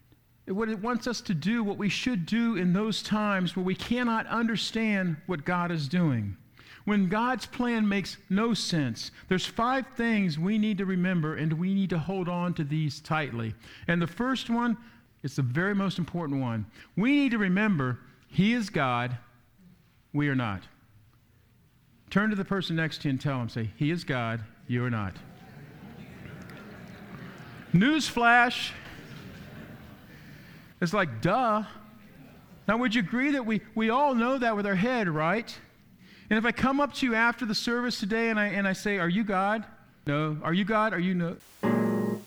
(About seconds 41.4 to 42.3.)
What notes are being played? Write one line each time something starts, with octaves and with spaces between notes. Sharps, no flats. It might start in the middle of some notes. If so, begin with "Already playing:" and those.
A#2 F#3 G#3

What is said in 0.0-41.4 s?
what it wants us to do, what we should do in those times where we cannot understand what God is doing. When God's plan makes no sense, there's five things we need to remember and we need to hold on to these tightly. And the first one is the very most important one. We need to remember He is God, we are not. Turn to the person next to you and tell them, say, He is God, you are not. Newsflash. It's like, duh. Now, would you agree that we, we all know that with our head, right? And if I come up to you after the service today and I, and I say, Are you God? No. Are you God? Are you no?